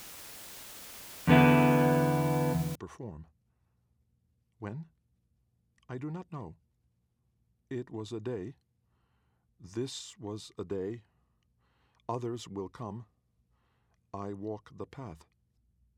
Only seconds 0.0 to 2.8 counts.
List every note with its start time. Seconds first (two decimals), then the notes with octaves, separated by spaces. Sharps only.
1.27 E2 D3 B3 E4